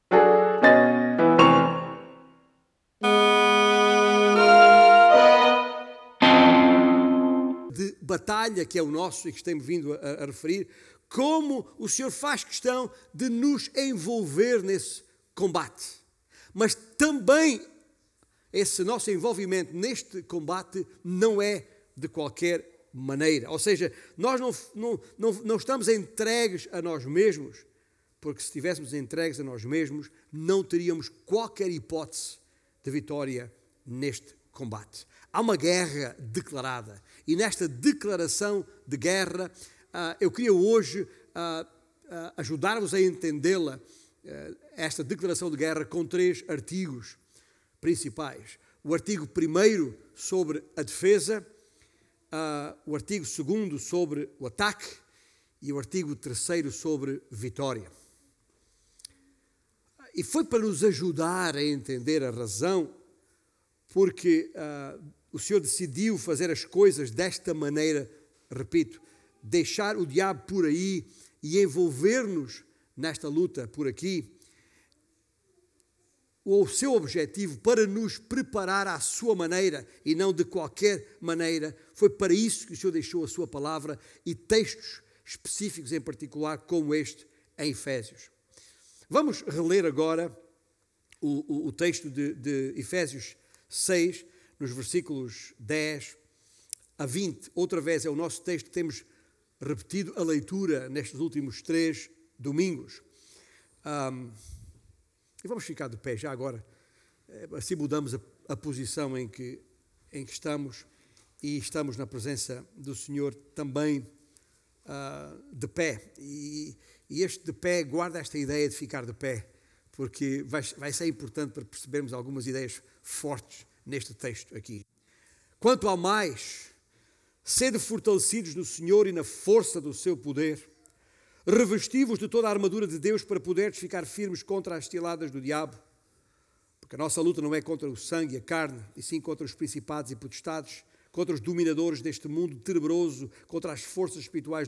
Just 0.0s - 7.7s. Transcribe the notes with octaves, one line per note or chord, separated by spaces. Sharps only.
F#3 D4 F#4 G#4 A4
B2 C#4 D#5 A6
E3 B3 E4
F1 E3 C4 C#6 F7
G#3 B3
F4 A#4 F6
B3 A#4 D#5
C4 C#4 F4 D#5 G5 A5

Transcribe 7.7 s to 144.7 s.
de batalha que é o nosso e que estamos vindo a, a referir, como o Senhor faz questão de nos envolver nesse combate. Mas também esse nosso envolvimento neste combate não é de qualquer maneira. Ou seja, nós não, não, não, não estamos entregues a nós mesmos, porque se estivéssemos entregues a nós mesmos, não teríamos qualquer hipótese de vitória neste combate. Há uma guerra declarada. E nesta declaração de guerra, ah, eu queria hoje ah, ah, ajudar-vos a entendê-la, esta declaração de guerra, com três artigos. principais. O artigo 1 sobre a defesa, uh, o artigo 2 sobre o ataque e o artigo 3 sobre vitória. E foi para nos ajudar a entender a razão, porque uh, o Senhor decidiu fazer as coisas desta maneira, repito, deixar o diabo por aí e envolver-nos nesta luta por aqui, o seu objetivo para nos preparar à sua maneira e não de qualquer maneira. Foi para isso que o Senhor deixou a sua palavra e textos específicos em particular, como este em Efésios. Vamos reler agora o, o, o texto de, de Efésios 6, nos versículos 10 a 20. Outra vez é o nosso texto que temos repetido a leitura nestes últimos três domingos. Um, e vamos ficar de pé já agora. Assim mudamos a, a posição em que, em que estamos e estamos na presença do Senhor também uh, de pé. E, e, este de pé, guarda esta ideia de ficar de pé, porque vai, vai ser importante para percebermos algumas ideias fortes neste texto aqui. Quanto ao mais, sede fortalecidos no Senhor e na força do seu poder Revestivos de toda a armadura de Deus para poderes ficar firmes contra as estiladas do diabo. Porque a nossa luta não é contra o sangue e a carne, e sim contra os principados e potestades, contra os dominadores deste mundo tenebroso, contra as forças espirituais